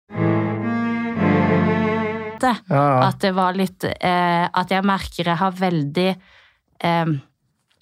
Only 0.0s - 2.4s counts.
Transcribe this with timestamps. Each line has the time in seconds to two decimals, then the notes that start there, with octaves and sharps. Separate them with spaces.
0.11 A2 E3 G#3
0.63 A#3
1.15 G2 D3 F3 G#3 A3